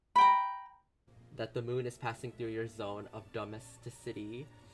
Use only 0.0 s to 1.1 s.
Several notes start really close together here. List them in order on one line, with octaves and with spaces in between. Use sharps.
B5 G5 A#5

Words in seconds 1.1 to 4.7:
that the moon is passing through your zone of domesticity.